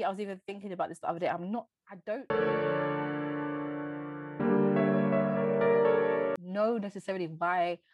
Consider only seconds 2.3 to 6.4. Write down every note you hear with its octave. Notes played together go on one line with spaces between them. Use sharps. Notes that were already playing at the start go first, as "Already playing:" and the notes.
Already playing: D3 F3 A3 A4 A#4 C#5 D5
D3 G3 A#3
C#5 E5
C#5 E5
A#4 D5
A#4 D5
A4 C#5